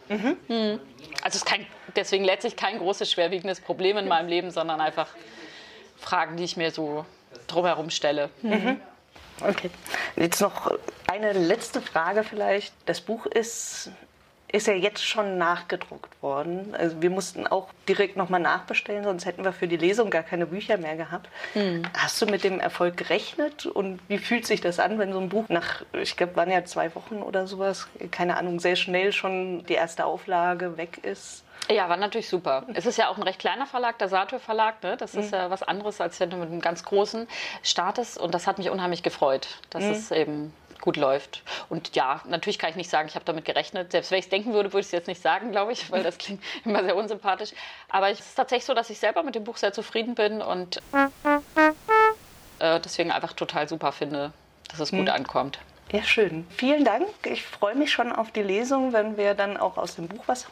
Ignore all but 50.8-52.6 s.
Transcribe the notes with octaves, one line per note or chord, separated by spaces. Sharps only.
C#4
D4
D#4
A4